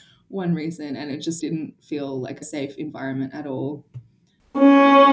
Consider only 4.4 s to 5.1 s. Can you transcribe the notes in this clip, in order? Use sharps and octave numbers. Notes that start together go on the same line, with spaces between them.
C#4